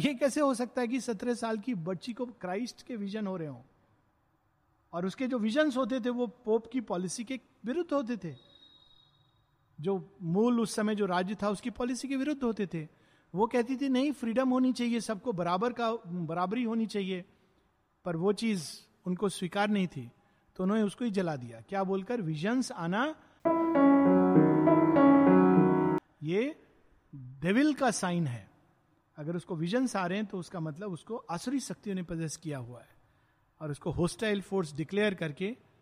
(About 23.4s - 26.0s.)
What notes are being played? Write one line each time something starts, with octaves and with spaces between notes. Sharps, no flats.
E4
C#4
F#3
D#3
E4
C#4
F#3
D#3